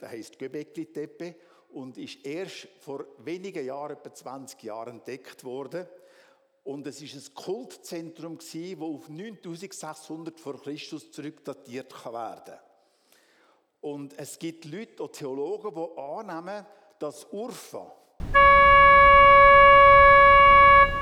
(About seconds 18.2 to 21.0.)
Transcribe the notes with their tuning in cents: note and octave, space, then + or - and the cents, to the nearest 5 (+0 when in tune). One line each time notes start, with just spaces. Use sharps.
C#5 +20